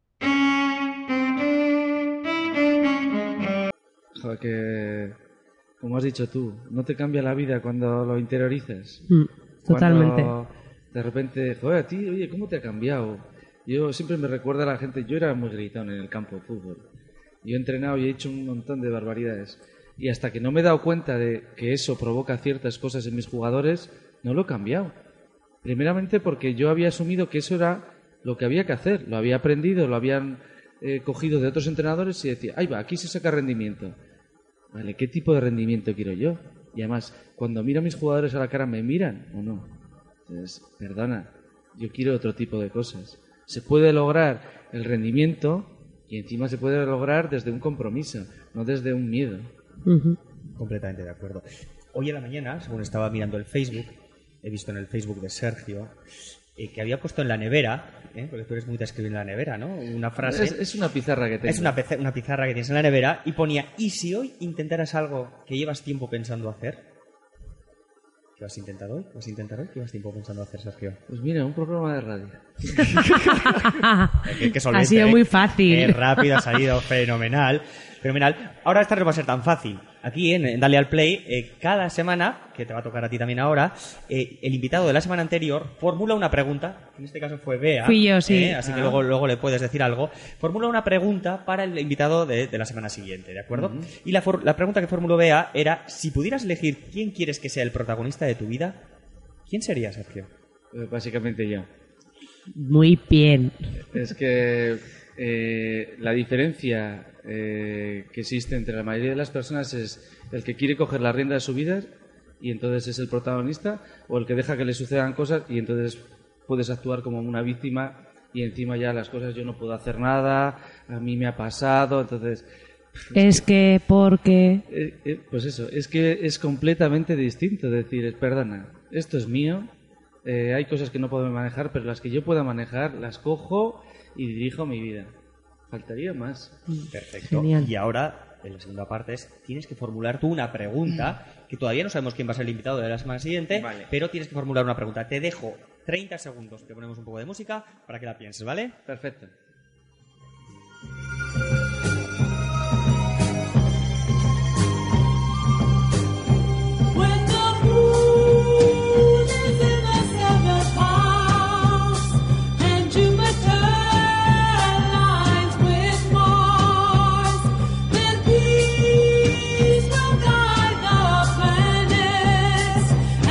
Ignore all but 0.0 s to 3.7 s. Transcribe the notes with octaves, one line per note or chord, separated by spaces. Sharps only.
C#4
C4
D4
E4
D4
C#4
G#3
G3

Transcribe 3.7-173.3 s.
joder, que, como has dicho tú, no te cambia la vida cuando lo interiorizas. Mm, totalmente. Cuando de repente, joder, a ti, oye, ¿cómo te ha cambiado? Yo siempre me recuerda a la gente, yo era muy gritón en el campo de fútbol. Yo he entrenado y he hecho un montón de barbaridades. Y hasta que no me he dado cuenta de que eso provoca ciertas cosas en mis jugadores, no lo he cambiado. Primeramente porque yo había asumido que eso era lo que había que hacer. Lo había aprendido, lo habían eh, cogido de otros entrenadores y decía, ahí va, aquí se saca rendimiento. Vale, ¿qué tipo de rendimiento quiero yo? Y además, cuando miro a mis jugadores a la cara, ¿me miran o no? Entonces, perdona, yo quiero otro tipo de cosas. Se puede lograr el rendimiento Y encima se puede lograr desde un compromiso, no desde un miedo. Completamente de acuerdo. Hoy en la mañana, según estaba mirando el Facebook, he visto en el Facebook de Sergio eh, que había puesto en la nevera, ¿eh? porque tú eres muy de escribir en la nevera, ¿no? Una frase. Es, es una pizarra que tengo. Es una, una pizarra que tienes en la nevera y ponía, ¿y si hoy intentaras algo que llevas tiempo pensando hacer? ¿Qué vas a intentar hoy? ¿Qué vas a intentar hoy? ¿Qué llevas tiempo pensando hacer, Sergio? Pues mira, un programa de radio. Eh, solvente, Ha sido ¿eh? muy fácil. Qué rápido, ha salido fenomenal. Fenomenal. Ahora esta no va a ser tan fácil. Aquí en, en Dale al Play, eh, cada semana, que te va a tocar a ti también ahora, eh, el invitado de la semana anterior formula una pregunta. En este caso fue Bea. Fui yo, sí. eh, así que Ah. luego, luego le puedes decir algo. Formula una pregunta para el invitado de, de la semana siguiente, ¿de acuerdo? Y la, for- la pregunta que formuló Bea era, si pudieras elegir quién quieres que sea el protagonista de tu vida, ¿quién sería, Sergio? Básicamente yo. Muy bien. Es que eh, la diferencia eh, que existe entre la mayoría de las personas es el que quiere coger la rienda de su vida y entonces es el protagonista o el que deja que le sucedan cosas y entonces puedes actuar como una víctima y encima ya las cosas yo no puedo hacer nada, a mí me ha pasado, entonces... Es que porque... eh, eh, pues eso, es que es completamente distinto decir, perdona, esto es mío, eh, hay cosas que no puedo manejar, pero las que yo pueda manejar las cojo y dirijo mi vida. Faltaría más. Perfecto. Genial. Y ahora, en la segunda parte, es tienes que formular tú una pregunta, que todavía no sabemos quién va a ser el invitado de la semana siguiente, Vale. pero tienes que formular una pregunta. Te dejo 30 segundos, te ponemos un poco de música para que la pienses, ¿vale? Perfecto.